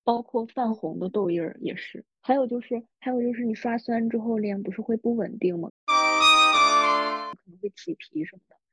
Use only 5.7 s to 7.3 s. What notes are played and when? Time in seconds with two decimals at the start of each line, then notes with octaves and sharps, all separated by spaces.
5.88 C4 D#4 G4 D6
6.20 D#6
6.52 A3 D4 F4 D6
6.83 C6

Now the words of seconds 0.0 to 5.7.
包括泛红的痘印儿也是。还有就是，还有就是你刷酸之后脸不是会不稳定吗？